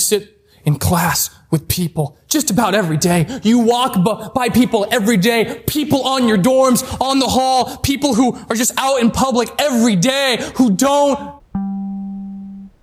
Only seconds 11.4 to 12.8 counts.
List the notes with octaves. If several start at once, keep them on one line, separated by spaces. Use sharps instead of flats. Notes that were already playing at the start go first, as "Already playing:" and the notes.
G3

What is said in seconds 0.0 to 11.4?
sit in class with people just about every day. You walk by people every day, people on your dorms, on the hall, people who are just out in public every day who don't